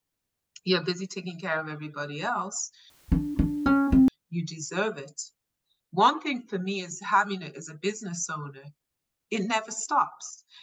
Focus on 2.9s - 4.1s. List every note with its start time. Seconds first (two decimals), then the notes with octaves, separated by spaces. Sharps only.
3.12 D4
3.39 D4
3.66 C#4
3.92 C4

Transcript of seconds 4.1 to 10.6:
You deserve it. One thing for me is having it as a business owner, it never stops.